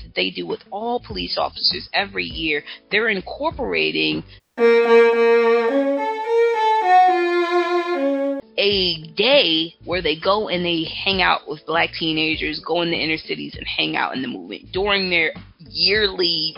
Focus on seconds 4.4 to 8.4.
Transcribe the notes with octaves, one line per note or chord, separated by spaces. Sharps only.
A#3
A#3
A#3
C#4
A4
A#4
A4
F#4
F4
C#4